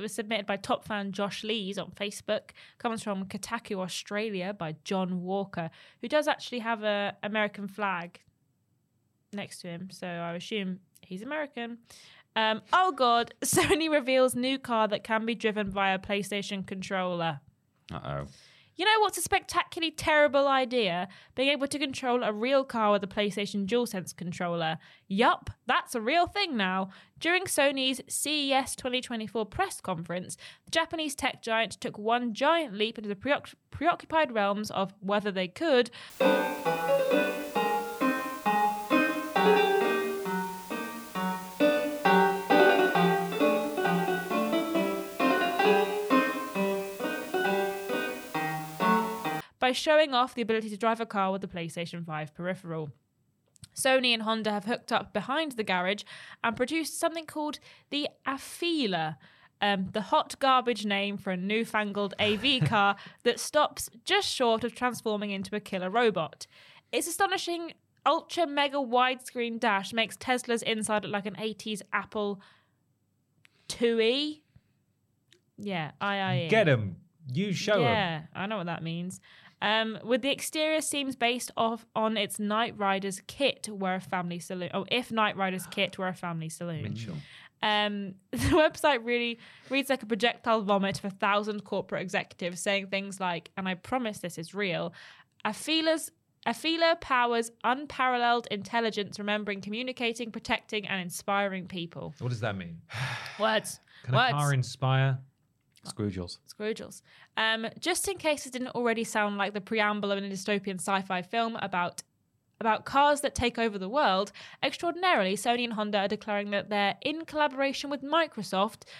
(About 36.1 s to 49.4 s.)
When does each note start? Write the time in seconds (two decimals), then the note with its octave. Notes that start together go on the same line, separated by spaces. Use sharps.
36.20 G3 B3 D4 C5
36.65 E3 B4
36.88 C#5
36.99 C5
37.10 G3 B3 D4 B4
37.55 G#3 A#4
38.01 C4 D#4
38.46 G#3
38.90 C4 D#4
39.36 F#3 G4
39.45 G#4
39.56 G4
39.81 A#3 D#4
40.25 F#3
40.70 A#3 D#4
41.15 F#3
41.60 B3 D4
42.05 F#3 G4
42.50 B3 D4 G4
42.59 F#4
42.69 F4
42.79 F#4
42.95 F3 G4
43.32 A4
43.40 A3 D4 G#4
43.77 F#4
43.84 F3 G4
44.08 F#4
44.30 A3 F4
44.33 D4
44.52 E4
44.75 G3 E4
45.20 C4 D#4 F4
45.30 F#4
45.41 F4
45.59 G4
45.64 G3 G#4
46.10 C4 D#4
46.55 G3
47.00 B3 D#4
47.34 F#4
47.44 G3 G4
47.89 B3 D#4
48.34 D#3
48.80 F#3 A3
49.25 D#3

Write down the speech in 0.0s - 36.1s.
It was submitted by top fan Josh Lees on Facebook. Comes from Kotaku, Australia, by John Walker, who does actually have a American flag next to him. So I assume he's American. Um. Oh God! Sony reveals new car that can be driven via PlayStation controller. Uh oh. You know what's a spectacularly terrible idea? Being able to control a real car with a PlayStation DualSense controller. Yup, that's a real thing now. During Sony's CES 2024 press conference, the Japanese tech giant took one giant leap into the preoc- preoccupied realms of whether they could